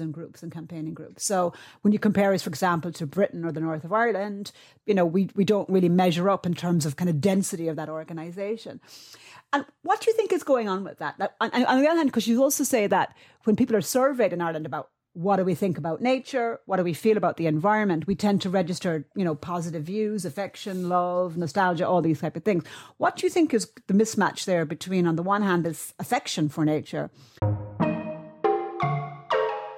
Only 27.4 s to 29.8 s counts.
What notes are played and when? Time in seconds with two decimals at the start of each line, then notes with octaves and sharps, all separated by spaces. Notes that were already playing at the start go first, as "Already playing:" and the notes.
27.42 G#2
27.80 E3 A3 D#4 D#5 D#7
28.44 F4 G#4 G5
28.80 D3 F5 F#5 C#6
29.30 A4 C5 D#5 A#5 C#6
29.49 G#5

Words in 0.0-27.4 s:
and groups and campaigning groups. So when you compare us, for example, to Britain or the north of Ireland, you know, we, we don't really measure up in terms of kind of density of that organization. And what do you think is going on with that? on, on the other hand, because you also say that when people are surveyed in Ireland about what do we think about nature? What do we feel about the environment? We tend to register, you know, positive views, affection, love, nostalgia, all these type of things. What do you think is the mismatch there between, on the one hand, this affection for nature,